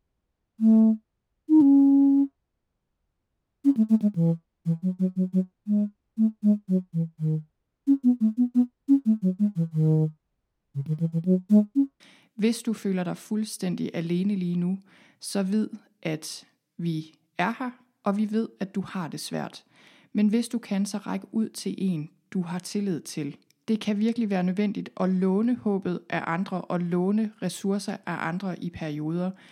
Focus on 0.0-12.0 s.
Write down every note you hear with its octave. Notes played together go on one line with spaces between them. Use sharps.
A3
D#4
C#4
C#4
A3
A3
G#3
E3
E3
F#3
F#3
F#3
F#3
G#3
A3
G#3
F#3
E3
D#3
C#4
B3
A3
B3
B3
C#4
A3
F#3
G#3
E3
D#3
C#3
D#3
E3
E3
F#3
G#3
C#4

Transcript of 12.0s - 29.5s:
Hvis du føler dig fuldstændig alene lige nu, så ved, at vi er her, og vi ved, at du har det svært. Men hvis du kan, så række ud til en, du har tillid til det kan virkelig være nødvendigt at låne håbet af andre og låne ressourcer af andre i perioder.